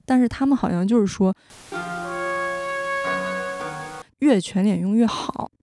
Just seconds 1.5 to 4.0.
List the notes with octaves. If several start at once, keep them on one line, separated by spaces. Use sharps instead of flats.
F3 F4 G4
C#5
F#2 B3
D#3 B3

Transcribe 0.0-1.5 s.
但是他们好像就是说